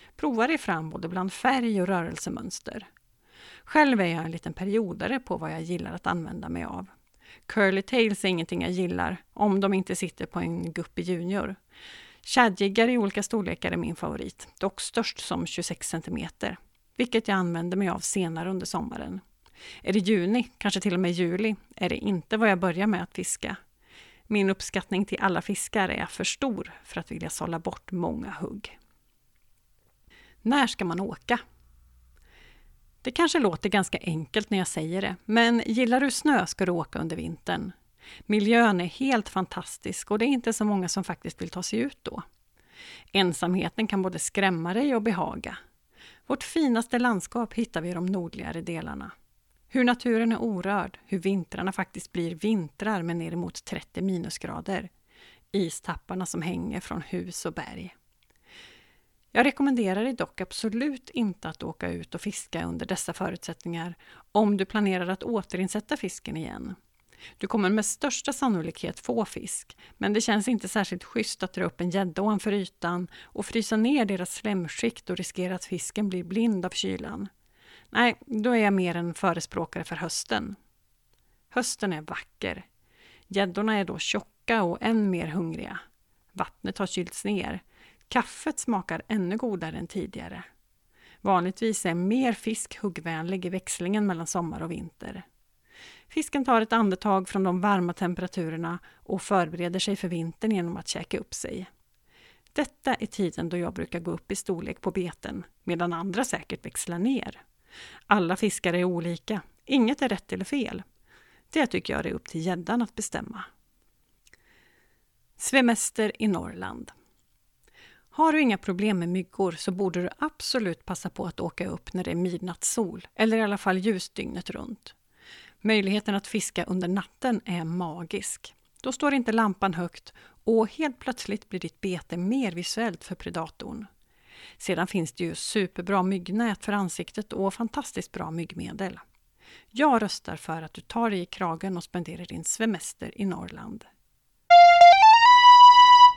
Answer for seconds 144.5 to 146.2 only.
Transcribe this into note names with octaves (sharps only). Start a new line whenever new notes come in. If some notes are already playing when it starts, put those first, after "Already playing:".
Already playing: F5
F5
G5
A5
A#5
B5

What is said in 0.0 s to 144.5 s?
Prova dig fram både bland färg och rörelsemönster. Själv är jag en liten periodare på vad jag gillar att använda mig av. Curly tails är ingenting jag gillar, om de inte sitter på en guppy junior. Shadjiggar i olika storlekar är min favorit, dock störst som 26 cm, vilket jag använder mig av senare under sommaren. Är det juni, kanske till och med juli, är det inte vad jag börjar med att fiska. Min uppskattning till alla fiskar är för stor för att vilja sålla bort många hugg. När ska man åka? Det kanske låter ganska enkelt när jag säger det, men gillar du snö ska du åka under vintern. Miljön är helt fantastisk och det är inte så många som faktiskt vill ta sig ut då. Ensamheten kan både skrämma dig och behaga. Vårt finaste landskap hittar vi i de nordligare delarna. Hur naturen är orörd, hur vintrarna faktiskt blir vintrar med ner emot 30 minusgrader. Istapparna som hänger från hus och berg. Jag rekommenderar dig dock absolut inte att åka ut och fiska under dessa förutsättningar om du planerar att återinsätta fisken igen. Du kommer med största sannolikhet få fisk, men det känns inte särskilt schysst att dra upp en gädda ovanför ytan och frysa ner deras slemskikt och riskera att fisken blir blind av kylan. Nej, då är jag mer en förespråkare för hösten. Hösten är vacker. Gäddorna är då tjocka och än mer hungriga. Vattnet har kylts ner. Kaffet smakar ännu godare än tidigare. Vanligtvis är mer fisk huggvänlig i växlingen mellan sommar och vinter. Fisken tar ett andetag från de varma temperaturerna och förbereder sig för vintern genom att käka upp sig. Detta är tiden då jag brukar gå upp i storlek på beten, medan andra säkert växlar ner. Alla fiskare är olika, inget är rätt eller fel. Det tycker jag är upp till gäddan att bestämma. Svemester i Norrland. Har du inga problem med myggor så borde du absolut passa på att åka upp när det är midnattssol, eller i alla fall ljus dygnet runt. Möjligheten att fiska under natten är magisk. Då står inte lampan högt och helt plötsligt blir ditt bete mer visuellt för predatorn. Sedan finns det ju superbra myggnät för ansiktet och fantastiskt bra myggmedel. Jag röstar för att du tar dig i kragen och spenderar din semester i Norrland.